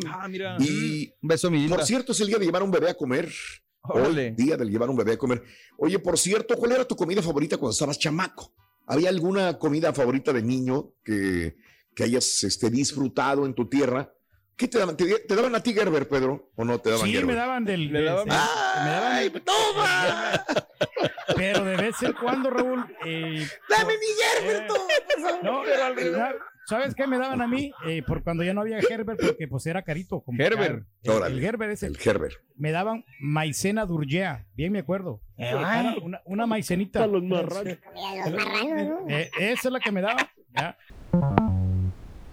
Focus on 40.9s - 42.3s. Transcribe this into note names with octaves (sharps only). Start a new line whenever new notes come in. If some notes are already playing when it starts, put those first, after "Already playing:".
F3
C#3
G2
A3
F#2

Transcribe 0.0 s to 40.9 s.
Ah, mira. Y Un beso, mi por cierto, es el día de llevar a un bebé a comer. Hoy, Órale. día de llevar a un bebé a comer. Oye, por cierto, ¿cuál era tu comida favorita cuando estabas chamaco? ¿Había alguna comida favorita de niño que, que hayas este, disfrutado en tu tierra? ¿Qué te daban? ¿Te, te daban a ti Gerber, Pedro? ¿O no te daban Sí, Gerber? me daban del. De- daban- de- me daban ¡Ay, toma! Pero de vez en cuando, Raúl. eh, Dame mi Gerber, Eh, tú, por favor. no, ¿sabes- ¿sabes qué me daban a mí? Eh, por cuando ya no había Gerber, porque pues era carito. Gerber. El, el Gerber ese. El Gerber. Me daban maicena durgea, bien me acuerdo. Era una, una maicenita. Para los marranos. Comida de los marranos, ¿no? Eh, esa es la que me daban. ¿ya?